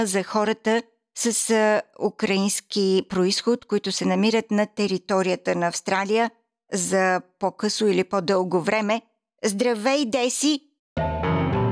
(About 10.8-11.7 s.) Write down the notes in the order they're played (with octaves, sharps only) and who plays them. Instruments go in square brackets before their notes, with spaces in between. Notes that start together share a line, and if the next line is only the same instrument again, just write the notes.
[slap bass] D#2 [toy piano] C5 E5 A5
[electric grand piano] F#2 [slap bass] C#3 [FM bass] E3 [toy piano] A#4
[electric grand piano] C4
[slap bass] B1 [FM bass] A#2 [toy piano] G4 A5 B5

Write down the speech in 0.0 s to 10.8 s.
за хората с украински происход, които се намират на територията на Австралия за по-късо или по-дълго време. Здравей, Деси!